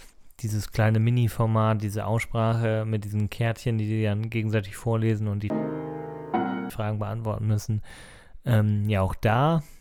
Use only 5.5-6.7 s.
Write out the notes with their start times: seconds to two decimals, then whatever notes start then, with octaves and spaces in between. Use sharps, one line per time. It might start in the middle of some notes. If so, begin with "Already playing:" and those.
Already playing: D2 C3 D#3 D#5
6.34 C2 A#2 F#5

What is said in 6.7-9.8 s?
Fragen beantworten müssen, ähm, ja auch da.